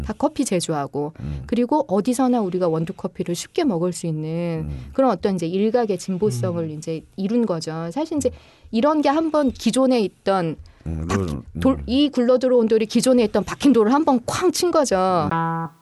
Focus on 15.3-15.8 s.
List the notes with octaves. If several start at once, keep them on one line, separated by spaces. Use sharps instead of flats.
E3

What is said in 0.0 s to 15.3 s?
다 커피 제조하고 음. 그리고 어디서나 우리가 원두 커피를 쉽게 먹을 수 있는 음. 그런 어떤 이제 일각의 진보성을 이제 이룬 거죠. 사실 이제 이런 게 한번 기존에 있던 음, 룰, 음. 돌, 이 굴러 들어온 돌이 기존에 있던 박힌 돌을 한번 쾅 친 거죠.